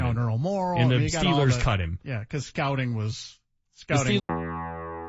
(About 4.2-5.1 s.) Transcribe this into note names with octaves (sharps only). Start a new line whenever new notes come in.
E2